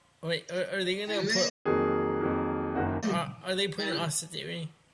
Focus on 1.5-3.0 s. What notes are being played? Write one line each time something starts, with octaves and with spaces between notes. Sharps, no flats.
F2 D#3 F#3 A#3 G#4
F2 D#3 F#3 A#3
F#1 F#2 D#3 A#3 F#4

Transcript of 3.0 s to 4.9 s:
Then, are, are, they putting and, Austin Theory?